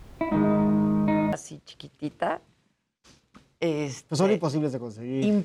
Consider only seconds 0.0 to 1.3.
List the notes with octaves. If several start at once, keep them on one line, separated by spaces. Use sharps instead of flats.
E4
G#2 D#3 G#3 D#4
D#4